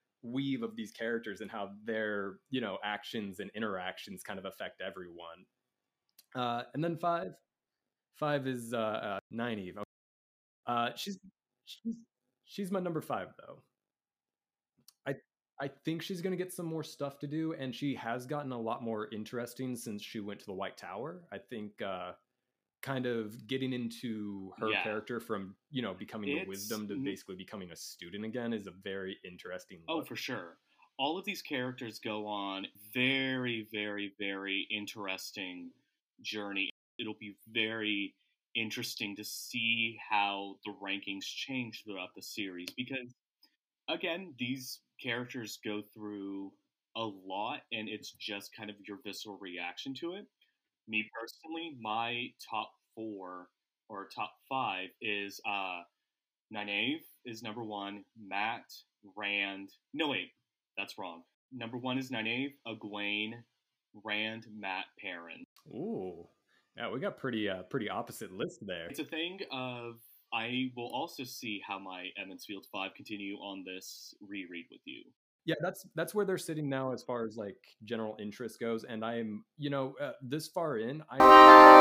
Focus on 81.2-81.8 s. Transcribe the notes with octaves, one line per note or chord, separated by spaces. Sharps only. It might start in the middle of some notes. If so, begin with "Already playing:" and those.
Already playing: C4 D#4 G4
G5 A#5
F5 A5
D5